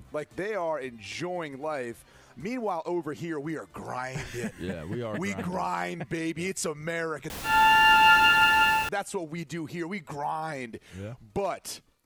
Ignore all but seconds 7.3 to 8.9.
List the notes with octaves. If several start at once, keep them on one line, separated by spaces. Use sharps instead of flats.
A5 F6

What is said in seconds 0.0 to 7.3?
Like, they are enjoying life. Meanwhile, over here, we are grinding. Yeah, we are We grinding. grind, baby. It's America.